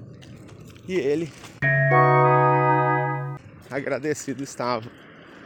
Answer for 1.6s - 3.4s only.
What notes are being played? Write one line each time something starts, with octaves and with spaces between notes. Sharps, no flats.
C#3 E5 G#6 A#6
D#4 F#4 B4 F#5 C#6
G#5 B5 D#6